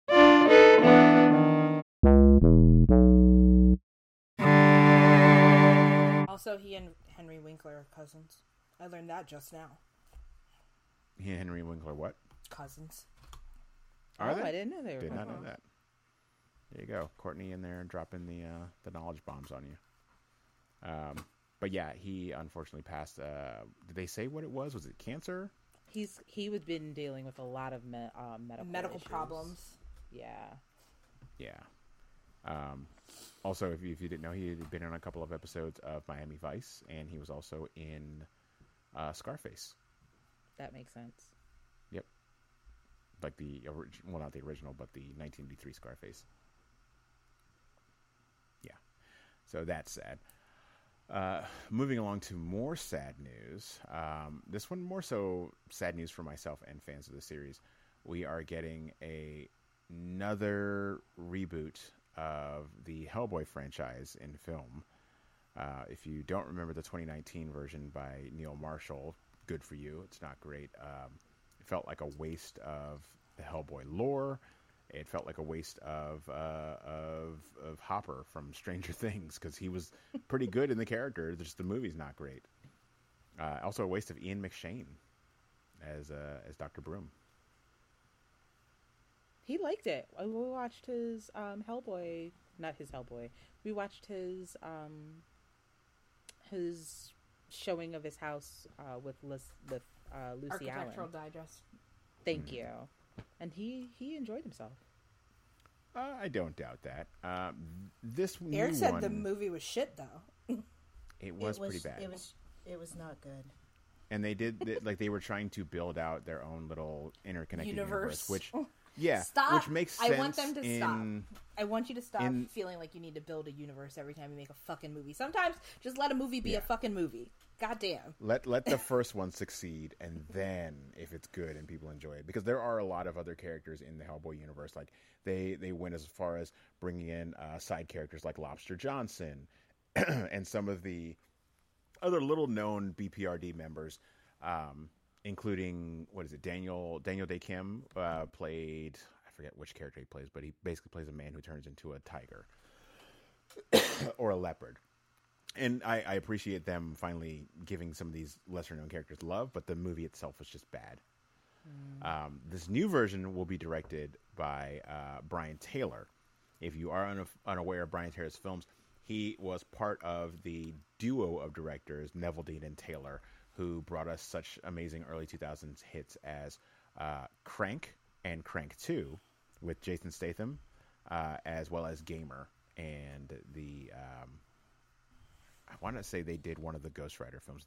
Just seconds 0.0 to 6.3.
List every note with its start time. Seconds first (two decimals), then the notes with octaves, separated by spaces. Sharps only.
0.11 D4 F4 D5
0.48 D#4 A4 B4
0.82 E3 B3 D4
1.31 D#3
2.03 C#2
2.42 E1
2.89 B1
4.40 D3 G3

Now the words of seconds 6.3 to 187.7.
Also, he and Henry Winkler are cousins. I learned that just now. He and Henry Winkler, what Cousins. are oh, they? I didn't know they were. Did not know that. There you go, Courtney in there dropping the uh, the knowledge bombs on you. Um, but yeah, he unfortunately passed. Uh, did they say what it was? Was it cancer? He's he was been dealing with a lot of me, uh, medical Medical issues. problems. Yeah. Yeah. Um, also, if you, if you didn't know, he had been on a couple of episodes of Miami Vice, and he was also in uh, Scarface. That makes sense. Yep. Like the original, well, not the original, but the 1983 Scarface. Yeah. So that's sad. Uh, moving along to more sad news. Um, this one more so sad news for myself and fans of the series. We are getting a another reboot of the Hellboy franchise in film. Uh, if you don't remember the 2019 version by Neil Marshall, good for you. It's not great. Um, it felt like a waste of the Hellboy lore. It felt like a waste of uh, of of Hopper from Stranger Things because he was pretty good in the character. Just the movie's not great. Uh, also, a waste of Ian McShane as uh, as Doctor Broom. He liked it. We watched his um, Hellboy, not his Hellboy. We watched his um, his showing of his house uh, with Liz, with uh, Lucy Architectural Allen. Digest. Thank you. And he he enjoyed himself. Uh, I don't doubt that. Um, this Eric said one, the movie was shit though. it was, it was pretty bad. It was it was not good. and they did like they were trying to build out their own little interconnected universe, Universe. which yeah, Stop. which makes sense. I want them to in, stop. I want you to stop in- feeling like you need to build a universe every time you make a fucking movie. Sometimes just let a movie be Yeah. a fucking movie. God damn. Let let the first one succeed, and then if it's good and people enjoy it, because there are a lot of other characters in the Hellboy universe. Like they they went as far as bringing in uh, side characters like Lobster Johnson, and some of the other little known BPRD members, um, including what is it? Daniel Daniel Dae Kim uh, played. I forget which character he plays, but he basically plays a man who turns into a tiger or a leopard and I, I appreciate them finally giving some of these lesser known characters love, but the movie itself was just bad. Um, this new version will be directed by uh, Brian Taylor. If you are unaf unaware of Brian Taylor's films, he was part of the duo of directors Neveldine and Taylor, who brought us such amazing early 2000s hits as uh, Crank and Crank 2 with Jason Statham, uh, as well as Gamer and the. Um, I want to say they did one of the Ghost Rider films.